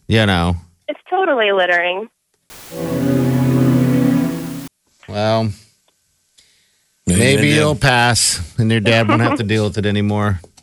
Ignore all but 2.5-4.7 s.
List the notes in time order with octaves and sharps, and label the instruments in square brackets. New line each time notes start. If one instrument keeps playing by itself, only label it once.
[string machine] F2 C3 E3 B3 C#4